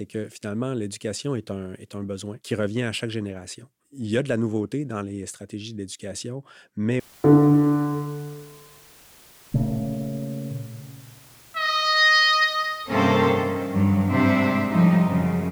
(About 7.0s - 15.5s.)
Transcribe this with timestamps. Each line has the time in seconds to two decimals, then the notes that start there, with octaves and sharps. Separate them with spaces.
7.24 D3
9.54 A#2 C#3 A3
11.56 D#5
12.90 G2 C3 A#3 C#4 A4 C5
13.33 D#3
13.70 G2 F#3
14.10 G#2 C3 G3 D4 C5 E5
14.70 A2 C3 F3 G3 D#4
15.04 F#2 C#3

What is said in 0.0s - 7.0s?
que finalement, l'éducation est un, est un besoin qui revient à chaque génération il y a de la nouveauté dans les stratégies d'éducation, mais